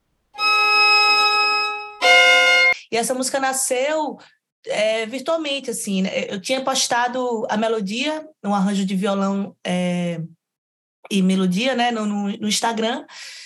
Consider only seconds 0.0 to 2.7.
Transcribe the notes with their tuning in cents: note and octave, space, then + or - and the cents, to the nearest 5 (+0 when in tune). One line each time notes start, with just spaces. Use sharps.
G#4 +0 D#6 +45
C5 -20 F5 +35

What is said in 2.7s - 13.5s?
E essa música nasceu é, virtualmente, assim. Né? Eu tinha postado a melodia, um arranjo de violão é, e melodia, né, no, no, no Instagram.